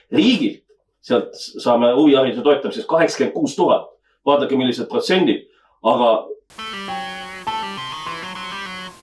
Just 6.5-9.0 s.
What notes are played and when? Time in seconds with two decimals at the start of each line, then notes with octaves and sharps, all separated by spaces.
6.59 A3
6.73 G3
6.88 F#3 G5
7.47 A3 A5
7.63 G3
7.77 C3
7.92 D#3
8.06 E3 C6
8.22 F#3
8.36 F#3
8.51 G3
8.66 F#3